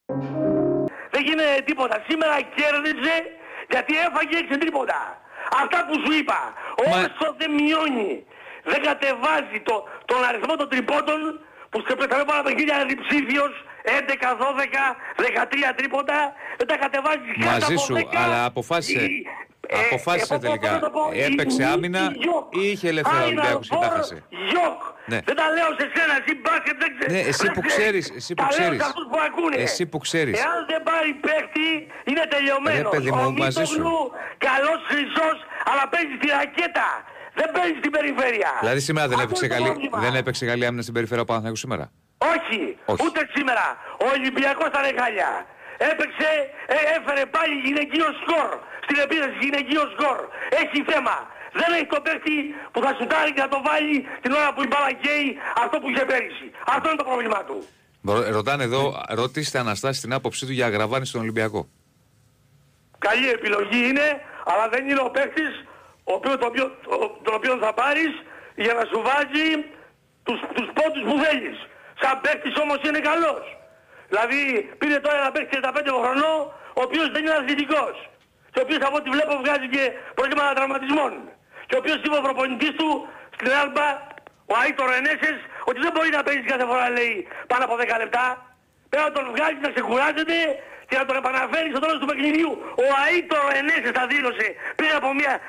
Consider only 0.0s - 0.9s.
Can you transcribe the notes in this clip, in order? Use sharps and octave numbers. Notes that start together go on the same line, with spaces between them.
C#3 C4
D#4
G3
F4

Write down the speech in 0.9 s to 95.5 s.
δεν γίνεται τίποτα. Σήμερα κέρδισε γιατί έφαγε έξι τρίποτα. Αυτά που σου είπα. Όσο δεν μειώνει, δεν κατεβάζει το, τον αριθμό των τριπώτων που σε πετάμε πάρα παιχνίδια είναι διψήφιος, 11, 12, 13 τρίποτα, δεν τα κατεβάζει κάτω Μαζί από σου, 10. αλλά αποφάσισε. Η- ε, Αποφάσισε ε, πώς- τελικά. πώς να το πω, Έπαιξε η- η- άμυνα η Γιοκ. ή είχε ελεύθερα Final Ολυμπιακός και τα Four, χάσε. Γιοκ. Ναι. Δεν τα λέω σε σένα, εσύ μπάσκετ δεν ξέρεις. Ναι, εσύ δεν που ξέρεις. ξέρεις, εσύ που Τα λέω ξέρεις. σε αυτούς που ακούνε. Εσύ που ξέρεις. Εάν δεν πάρει παίχτη, είναι τελειωμένος. Ρε παιδί μου, μαζί σου. καλός χρυσός, αλλά παίζει στη ρακέτα. Δεν παίζει στην περιφέρεια. Δηλαδή σήμερα δεν Αυτό έπαιξε, είναι το καλή, πρόβλημα. δεν έπαιξε καλή άμυνα στην περιφέρεια ο Παναθηναϊκός σήμερα; Όχι, Όχι. ούτε σήμερα. Ο Ολυμπιακός ήταν χάλια. Έπαιξε, ε, έφερε πάλι γυναικείο σκορ. Στην επίθεση γυναικείο σκορ. Έχει θέμα. Δεν έχει το παίχτη που θα σουτάρει και θα το βάλει την ώρα που η μπάλα καίει αυτό που είχε πέρυσι. Αυτό είναι το πρόβλημά του. Ρω- Ρωτάνε εδώ, ρωτήστε Αναστάση την άποψή του για αγραβάνη στον Ολυμπιακό. Καλή επιλογή είναι, αλλά δεν είναι ο παίχτης ο οποίος, τον, οποίο, ο- τον οποίο θα πάρεις για να σου βάζει τους, τους πόντους που θέλεις. Σαν παίχτης όμως είναι καλός. Δηλαδή πήρε τώρα ένα παίχτη 35 χρονών ο οποίος δεν είναι αθλητικός. Και ο οποίος από ό,τι βλέπω βγάζει και προβλήματα τραυματισμών. Και ο οποίος είπε ο προπονητής του στην Άλμπα, ο Άιτορ Ενέσες, ότι δεν μπορεί να παίζει κάθε φορά λέει πάνω από 10 λεπτά. Πρέπει να τον βγάλει να ξεκουράζεται και να τον επαναφέρει στο τέλος του παιχνιδιού. Ο Αΐτο Ενέσες τα δήλωσε πριν από, μια,